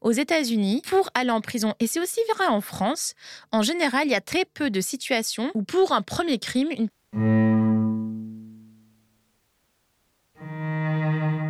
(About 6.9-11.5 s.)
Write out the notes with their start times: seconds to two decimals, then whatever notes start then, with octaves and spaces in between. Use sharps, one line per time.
7.15 A2
10.40 D#3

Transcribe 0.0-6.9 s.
Aux États-Unis, pour aller en prison, et c'est aussi vrai en France, en général, il y a très peu de situations où pour un premier crime, une